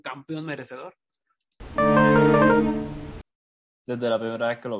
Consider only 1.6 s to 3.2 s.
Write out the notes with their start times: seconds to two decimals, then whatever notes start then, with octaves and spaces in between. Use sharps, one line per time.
1.78 D3 A3 D#4 D5
1.97 C5
2.16 A#4
2.34 D5
2.42 C5
2.50 A#4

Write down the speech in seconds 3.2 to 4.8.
Desde la primera vez que lo